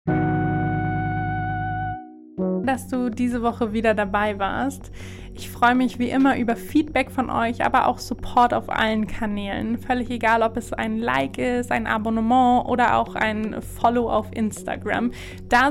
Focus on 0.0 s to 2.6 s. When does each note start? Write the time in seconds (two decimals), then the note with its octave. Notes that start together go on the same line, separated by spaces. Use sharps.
0.07 G#1 D3 F3 B3 D#4 F#4 F#5
2.38 F#3 E4 A#4